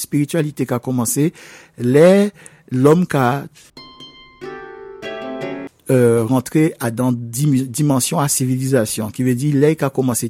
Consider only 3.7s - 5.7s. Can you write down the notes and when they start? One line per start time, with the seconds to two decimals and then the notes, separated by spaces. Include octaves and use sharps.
3.77 C6
4.00 C6
4.41 F#4 G4 A4
5.02 A3 G4 C#5 E5
5.22 C4
5.41 F#3 C#4 G4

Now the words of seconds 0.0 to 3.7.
Spiritualité qui a commencé les l'homme qui a